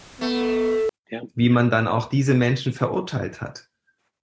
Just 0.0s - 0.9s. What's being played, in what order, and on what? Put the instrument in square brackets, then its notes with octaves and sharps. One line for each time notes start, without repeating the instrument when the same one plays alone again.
[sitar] A3 [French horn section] B3